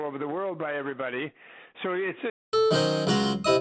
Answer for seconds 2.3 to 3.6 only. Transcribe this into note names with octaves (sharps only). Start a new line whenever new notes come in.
A4
D#3 F#3 C#4 D#4 A#4 C5
C#2 F#3 F4 F#4 A#5 C6
C3 E4 D#5 D#6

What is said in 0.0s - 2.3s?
over the world by everybody so it's